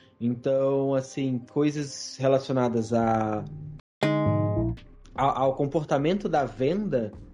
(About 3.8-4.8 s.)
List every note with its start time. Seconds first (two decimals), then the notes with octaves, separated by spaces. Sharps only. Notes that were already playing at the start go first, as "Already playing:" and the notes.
4.03 D3 G#3 D#4
4.26 G#2 B2 F3
4.56 A#1 E4